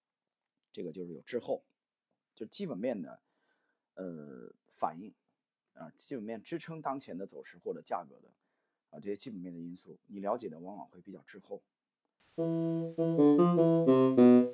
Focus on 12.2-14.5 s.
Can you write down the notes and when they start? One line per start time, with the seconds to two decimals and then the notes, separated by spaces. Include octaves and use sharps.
12.38 E3
12.98 E3
13.18 D3
13.38 F3
13.57 E3
13.87 C3
14.17 B2